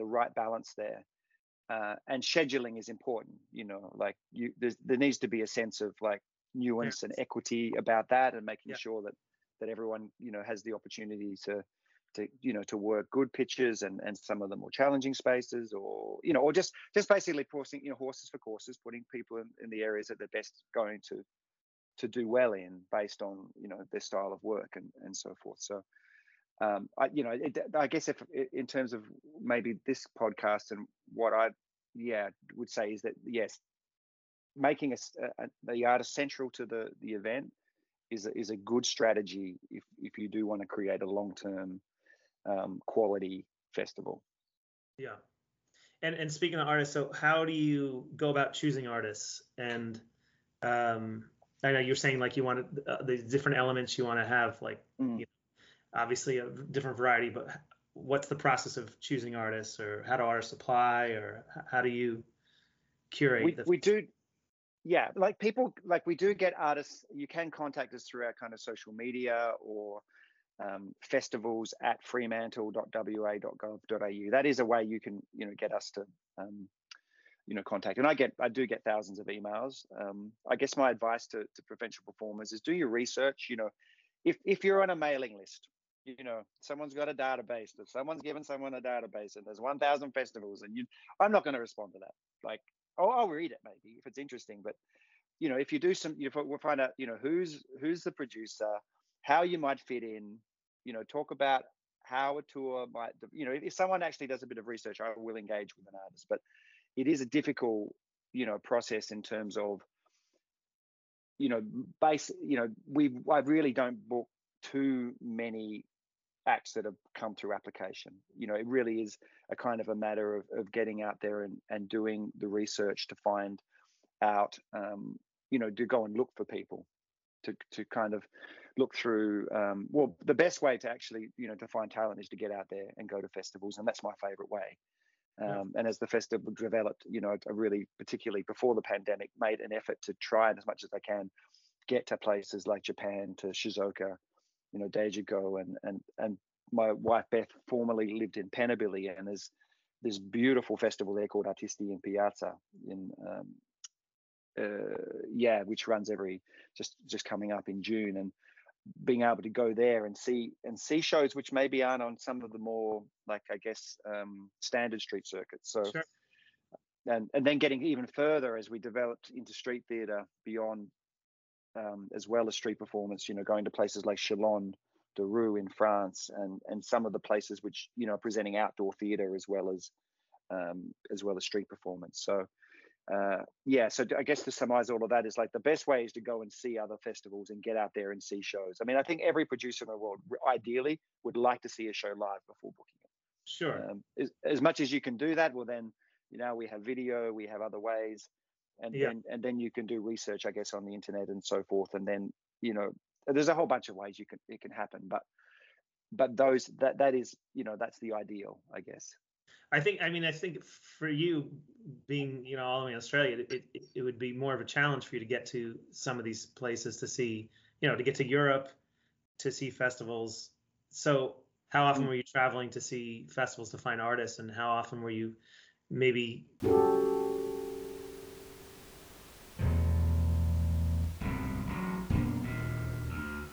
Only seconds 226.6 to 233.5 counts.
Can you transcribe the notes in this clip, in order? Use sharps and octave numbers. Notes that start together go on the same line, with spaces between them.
C#4 F#4 G4 A4
A1 E2 B2 F3
D1 C2 G2 B2
A1 A2 F#3
F#2 B2 A#3 D4
D#1 D2 A#2
D2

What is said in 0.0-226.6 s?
the right balance there. uh, and scheduling is important. You know, like you there needs to be a sense of like nuance and equity about that, and making yeah. sure that that everyone you know has the opportunity to to you know to work good pitches and and some of the more challenging spaces or you know or just just basically forcing you know horses for courses putting people in, in the areas that they're best going to to do well in based on you know their style of work and and so forth. So um i you know it, i guess if in terms of maybe this podcast and what i yeah would say is that yes making a, a the artist central to the the event is a, is a good strategy if if you do want to create a long term um, quality festival. Yeah, and and speaking of artists, so how do you go about choosing artists? And um, I know you're saying like you want uh, the different elements you want to have, like mm. you know, obviously a different variety, but what's the process of choosing artists, or how do artists apply, or how do you curate? We, the- we do yeah like people like we do get artists you can contact us through our kind of social media or um, festivals at fremantle.wa.gov.au. That is a way you can, you know, get us to, um, you know, contact. And I get, I do get thousands of emails. Um, I guess my advice to, to provincial performers is do your research. You know, if if you're on a mailing list, you know, someone's got a database. If someone's given someone a database, and there's 1,000 festivals, and you, I'm not going to respond to that. Like, oh, I'll read it maybe if it's interesting, but you know, if you do some, you we'll find out, you know, who's who's the producer how you might fit in, you know, talk about how a tour might, you know, if someone actually does a bit of research, I will engage with an artist, but it is a difficult, you know, process in terms of, you know, base, you know, we, I really don't book too many acts that have come through application. You know, it really is a kind of a matter of, of getting out there and, and doing the research to find out, um, you know, to go and look for people to, to kind of look through um, well the best way to actually you know to find talent is to get out there and go to festivals and that's my favorite way um, yeah. and as the festival developed you know i really particularly before the pandemic made an effort to try and as much as i can get to places like japan to shizuoka you know Daidogei and and and my wife beth formerly lived in Pennabilli and there's this beautiful festival there called artisti in piazza in um, uh, yeah, which runs every just just coming up in June, and being able to go there and see and see shows which maybe aren't on some of the more like I guess um, standard street circuits. So. Sure. And, and then getting even further as we developed into street theatre beyond um, as well as street performance, you know, going to places like Chalon, Rue in France, and and some of the places which you know presenting outdoor theatre as well as um, as well as street performance. So uh, yeah, so I guess to summarize all of that is like the best way is to go and see other festivals and get out there and see shows. I mean, I think every producer in the world ideally would like to see a show live before booking it. Sure. Um, as, as much as you can do that, well, then you know we have video, we have other ways, and yeah. then and then you can do research, I guess, on the internet and so forth, and then you know there's a whole bunch of ways you can it can happen, but but those that that is you know that's the ideal, I guess. I think. I mean, I think for you being, you know, all the way in Australia, it, it, it would be more of a challenge for you to get to some of these places to see, you know, to get to Europe to see festivals. So, how often were you traveling to see festivals to find artists, and how often were you maybe